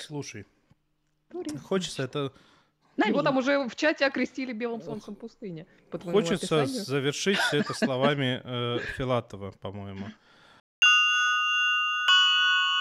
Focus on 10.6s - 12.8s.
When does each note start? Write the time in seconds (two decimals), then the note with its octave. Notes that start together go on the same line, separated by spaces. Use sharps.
10.82 D#6 F#6 F7
12.08 C#6 F#6 F#7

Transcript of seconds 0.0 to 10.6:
Слушай, Турист. хочется это... На Его там уже в чате окрестили белым солнцем пустыни. Хочется завершить все это словами э, Филатова, по-моему.